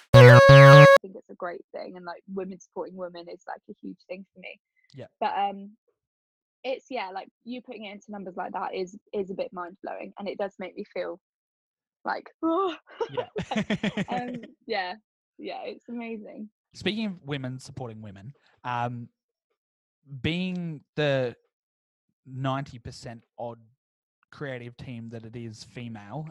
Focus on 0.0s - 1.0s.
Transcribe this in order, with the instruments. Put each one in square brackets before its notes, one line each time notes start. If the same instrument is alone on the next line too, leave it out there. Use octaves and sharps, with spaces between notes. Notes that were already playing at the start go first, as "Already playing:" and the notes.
[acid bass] B2 [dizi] C#5
[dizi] B4
D5
C#5
[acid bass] C#3
D3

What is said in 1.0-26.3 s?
think it's a great thing and like women supporting women is like a huge thing for me Yeah. but um it's yeah like you putting it into numbers like that is is a bit mind-blowing and it does make me feel like oh Yeah. um yeah yeah it's amazing Speaking of women supporting women, um, being the ninety percent odd creative team that it is female,